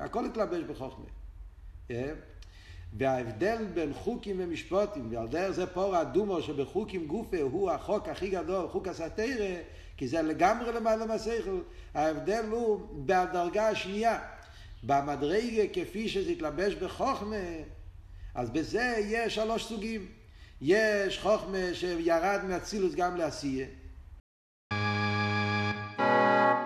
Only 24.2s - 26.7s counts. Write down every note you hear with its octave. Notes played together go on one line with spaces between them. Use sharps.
G#2 G#5 D6
B2 G#3 C#4 B4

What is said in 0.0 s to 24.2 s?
הכל התלבש בחוכמה. וההבדל בין חוקים ומשפוטים, ועל דרך זה פור אדומו שבחוקים גופה הוא החוק הכי גדול, חוק הסתירה, כי זה לגמרי למעלה מהשכל, ההבדל הוא בדרגה השנייה, במדרגה כפי שזה התלבש בחוכמה, אז בזה יש שלוש סוגים. יש חוכמה שירד מאצילוס גם לעשייה,